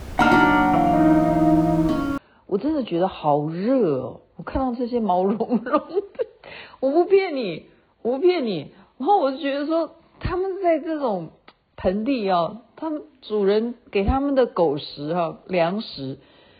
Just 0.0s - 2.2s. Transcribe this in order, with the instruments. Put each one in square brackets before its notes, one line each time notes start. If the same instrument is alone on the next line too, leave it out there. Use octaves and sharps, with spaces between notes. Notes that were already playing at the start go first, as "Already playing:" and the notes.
[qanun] A#3 D4 D#4 [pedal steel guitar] F#5 A#5 F6
[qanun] F#3 D5
[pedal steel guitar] E3 F5
[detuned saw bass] D#4
[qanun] C#4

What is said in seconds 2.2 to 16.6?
我真的觉得好热哦！我看到这些毛茸茸的，我不骗你，我不骗你。然后我就觉得说。他们在这种盆地啊，他们主人给他们的狗食啊，粮食，